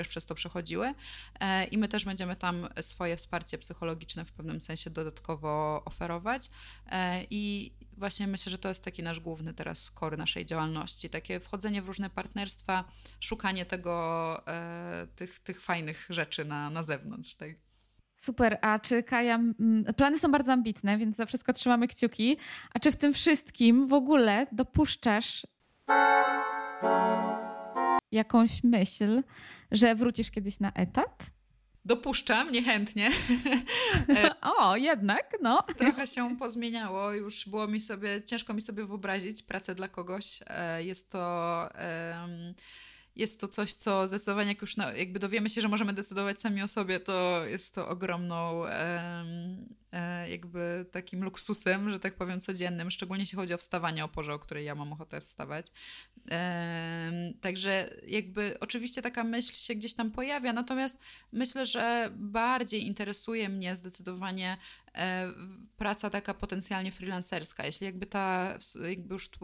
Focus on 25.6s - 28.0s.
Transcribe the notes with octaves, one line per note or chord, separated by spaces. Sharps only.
C#4 A4 C5 F#5
F#3 A3 C#4
C4 F4 A#4